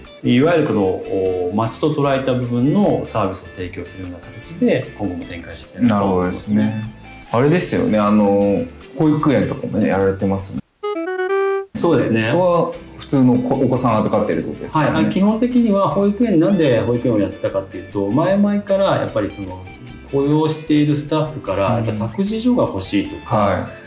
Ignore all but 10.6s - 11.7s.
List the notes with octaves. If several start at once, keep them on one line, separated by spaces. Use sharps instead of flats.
G#4
E4
F#4
F#4
G4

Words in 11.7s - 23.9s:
そうですね。普通のお子さん預かってるってことですね、はい、基本的には保育園なんで保育園をやってたかっていうと前々からやっぱりその雇用しているスタッフからやっぱ託児所が欲しいとか、は